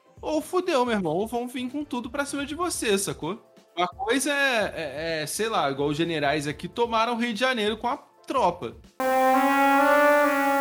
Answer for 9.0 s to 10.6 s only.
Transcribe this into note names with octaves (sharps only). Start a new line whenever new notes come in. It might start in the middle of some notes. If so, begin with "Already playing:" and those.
Already playing: C4
C#4
D4
C#4